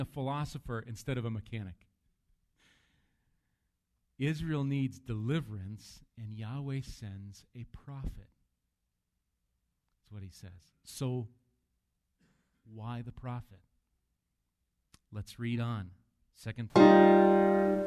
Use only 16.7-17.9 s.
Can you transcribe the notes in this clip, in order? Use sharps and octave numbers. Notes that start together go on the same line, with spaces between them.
G3 D#4 F4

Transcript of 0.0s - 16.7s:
philosopher instead of a mechanic. Israel needs deliverance, and Yahweh sends a prophet. That's what he says. So, why the prophet? Let's read on. Second